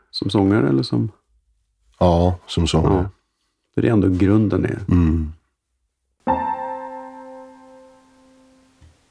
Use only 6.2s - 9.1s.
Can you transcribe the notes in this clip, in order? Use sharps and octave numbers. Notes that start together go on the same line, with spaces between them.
C4 A5 A#5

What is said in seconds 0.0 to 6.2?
Som sångare eller som... Ja, som sångare. Ja. Det är ändå grunden är. Mm.